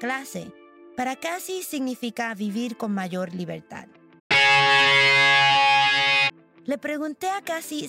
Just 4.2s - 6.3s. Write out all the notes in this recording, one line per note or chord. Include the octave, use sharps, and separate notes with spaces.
G#4 C#5